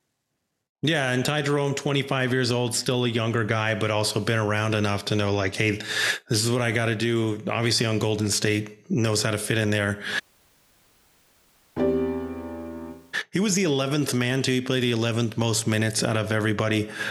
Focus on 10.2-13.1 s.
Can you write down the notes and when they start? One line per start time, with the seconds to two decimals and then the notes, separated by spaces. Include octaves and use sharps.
11.76 E2 C4 G4 D5